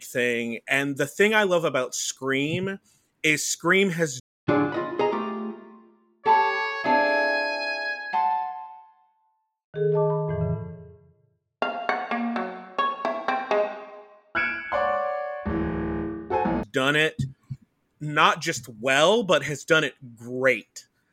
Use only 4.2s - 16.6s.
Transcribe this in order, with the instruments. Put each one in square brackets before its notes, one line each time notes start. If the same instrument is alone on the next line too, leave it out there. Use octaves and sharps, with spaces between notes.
[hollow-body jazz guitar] A2 D3 F#3 D4 F4 G#4
F4 D#5 B5
G#4 D#5 G#5 A#5
A3 F4 G4
[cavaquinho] G4 A5 B5 [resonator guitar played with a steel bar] A4 [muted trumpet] C#5
[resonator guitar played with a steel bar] C4 D4 F4 [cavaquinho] E4 G#4 A4 [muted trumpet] G#5
[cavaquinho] F#5 A5 C6
[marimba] D#3 G#4 A4
G#4 D#5 A5 D6
B5
F2 A2 E3
C#3
[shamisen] F5
F#5
A#3
F#3
C#5
E4
C4
G#3
[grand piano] F6 F#6 G#6 C#7 D7 E7
C#5 D5 F#5 C6
D1 E3
F#4 A4 C5 G#5
B1 E3